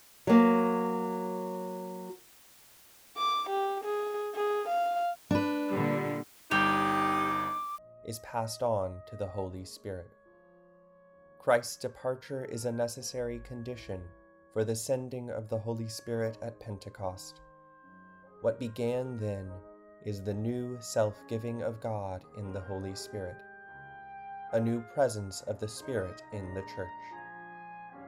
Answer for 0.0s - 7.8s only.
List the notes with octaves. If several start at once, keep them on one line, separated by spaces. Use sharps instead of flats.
F#3 A#3
D6
G4
G#4
G#4
F5
D4 B4
A#2 D3 G3
G1 G3 D#4 G4 D6